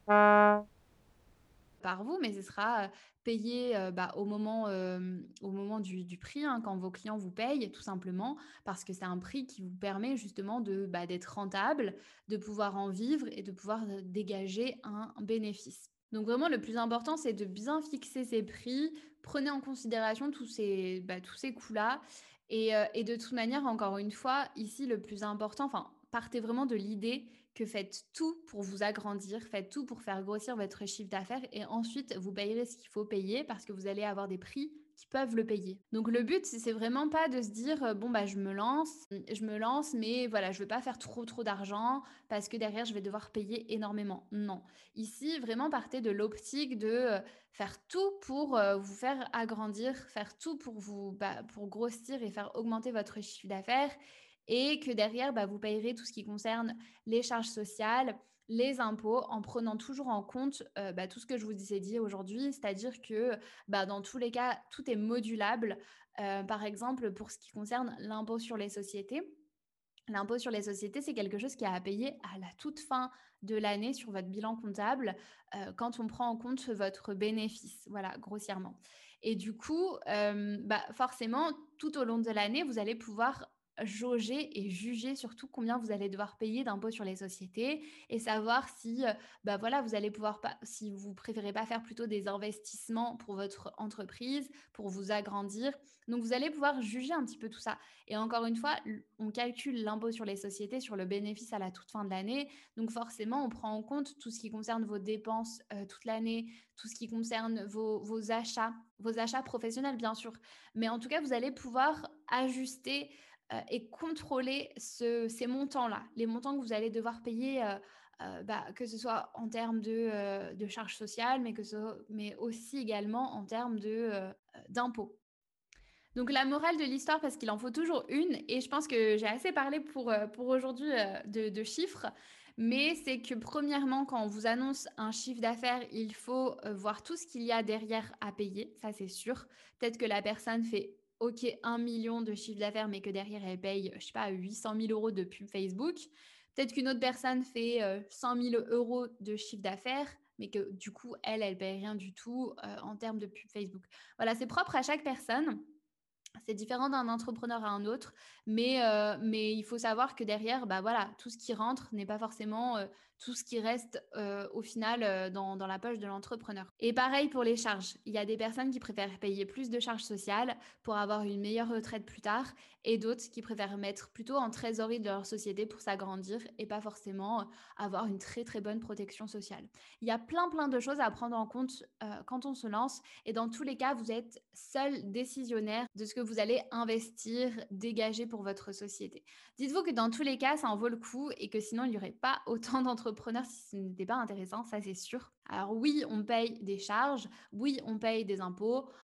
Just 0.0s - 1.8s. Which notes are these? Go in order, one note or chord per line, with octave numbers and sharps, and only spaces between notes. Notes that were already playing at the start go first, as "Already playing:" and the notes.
G#3